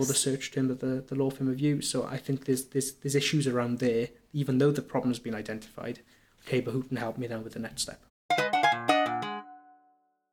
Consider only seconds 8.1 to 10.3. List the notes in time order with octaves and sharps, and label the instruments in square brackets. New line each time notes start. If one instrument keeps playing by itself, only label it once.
[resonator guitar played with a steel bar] F5
G#3 B4 D#5
D4 F#5
F5 G#5
A#2
D4 D#5 F#5
A#2
G#3